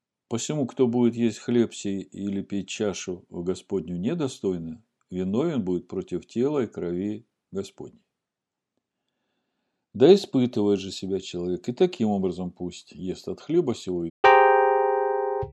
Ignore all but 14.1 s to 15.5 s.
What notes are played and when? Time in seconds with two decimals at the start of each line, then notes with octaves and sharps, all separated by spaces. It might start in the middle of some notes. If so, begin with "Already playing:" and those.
14.24 G4 G#4 C5 G5 A#5